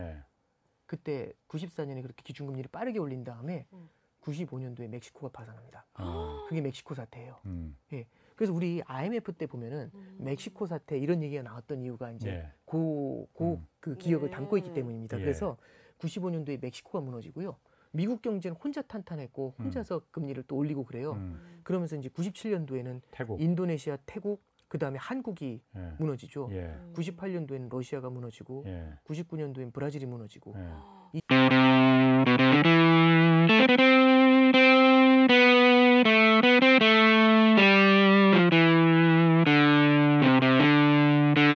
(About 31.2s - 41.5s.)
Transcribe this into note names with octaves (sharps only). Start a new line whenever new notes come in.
C3
C3
B2
C3
D3
E3
A3
C4
B3
C4
C4
B3
A3
B3
C4
A3
G3
F3
E3
D3
C3
C3
D3
D3